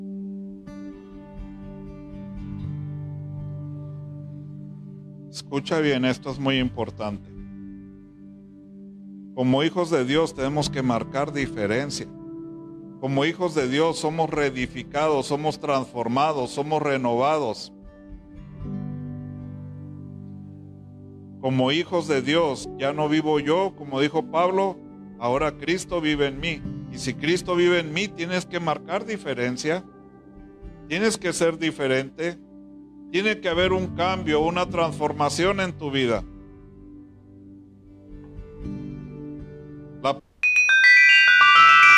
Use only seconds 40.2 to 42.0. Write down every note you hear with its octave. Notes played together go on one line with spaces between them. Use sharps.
D#7
D#7
G6
B6
D7
F7
F#6
D6
E6
E7
D7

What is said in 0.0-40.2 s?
Escucha bien, esto es muy importante. Como hijos de Dios tenemos que marcar diferencia. Como hijos de Dios somos reedificados, somos transformados, somos renovados. Como hijos de Dios ya no vivo yo, como dijo Pablo, ahora Cristo vive en mí. Y si Cristo vive en mí, tienes que marcar diferencia. Tienes que ser diferente. Tiene que haber un cambio, una transformación en tu vida. La